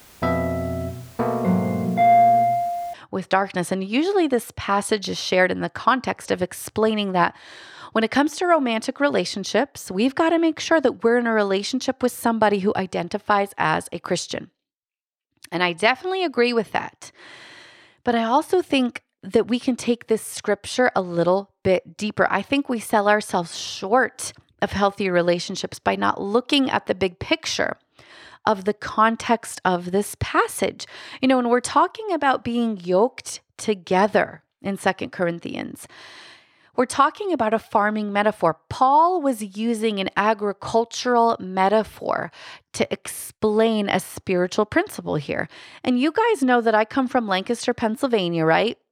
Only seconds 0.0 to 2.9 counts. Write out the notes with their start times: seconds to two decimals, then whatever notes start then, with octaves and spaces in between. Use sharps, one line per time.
0.22 F2 B2 E5
1.19 B2 A3 A#3
1.45 G#2 F#3 C5
1.98 F5